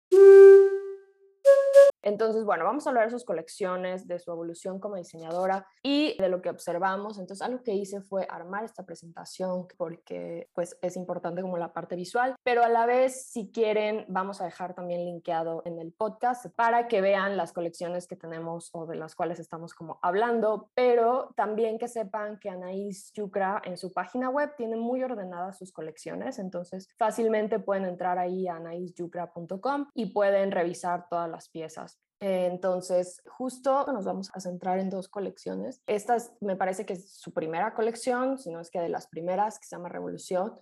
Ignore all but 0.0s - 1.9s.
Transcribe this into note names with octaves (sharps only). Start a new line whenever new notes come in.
F#4
G4
C#5
C#5